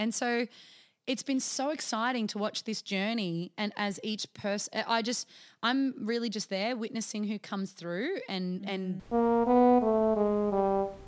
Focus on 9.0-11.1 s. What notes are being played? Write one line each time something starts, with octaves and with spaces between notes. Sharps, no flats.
A#3
B3
A3
G#3
G3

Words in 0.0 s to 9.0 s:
And so it's been so exciting to watch this journey and as each person I just I'm really just there witnessing who comes through and and mm.